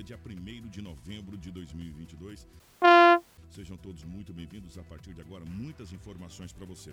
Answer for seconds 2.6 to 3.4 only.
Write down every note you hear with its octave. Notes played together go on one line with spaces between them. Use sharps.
F4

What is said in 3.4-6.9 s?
Sejam todos muito bem-vindos. A partir de agora, muitas informações para você,